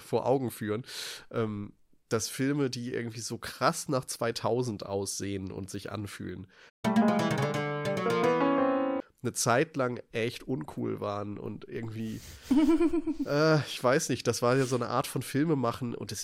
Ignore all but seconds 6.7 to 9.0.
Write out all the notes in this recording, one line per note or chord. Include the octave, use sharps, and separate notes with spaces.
G3 A3
A#3
G#3
F3
E3
D#3
C#3
D3
D3
G3
F#3
F3 A#3
E3 B3
C#4
C4